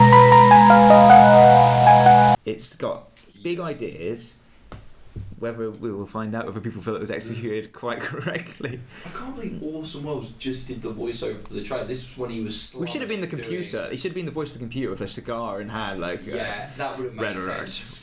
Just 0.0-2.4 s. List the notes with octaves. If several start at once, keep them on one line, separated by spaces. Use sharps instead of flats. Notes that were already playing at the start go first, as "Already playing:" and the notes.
Already playing: B2 G#3 B4 A#5
B5
A#5
G#5
F5
D#5
F#5
G#5
F#5